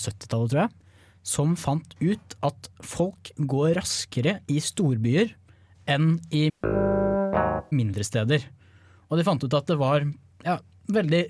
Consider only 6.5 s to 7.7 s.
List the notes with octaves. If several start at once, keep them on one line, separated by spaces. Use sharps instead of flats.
G#1 G3
D#2 G#2 F#3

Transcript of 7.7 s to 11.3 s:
mindre steder. Og de fant ut at det var ja, veldig